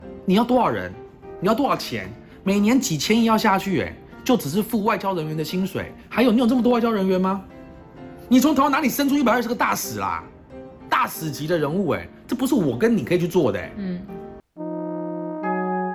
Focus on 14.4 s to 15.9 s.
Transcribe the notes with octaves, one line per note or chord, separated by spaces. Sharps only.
F3 D#4
F#3 G#4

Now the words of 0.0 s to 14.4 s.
你要多少人？你要多少钱？每年几千亿要下去、哎，就只是付外交人员的薪水。还有你有这么多外交人员吗？你从台湾哪里生出一百二十个大使啦？大使级的人物、哎，这不是我跟你可以去做的、哎嗯，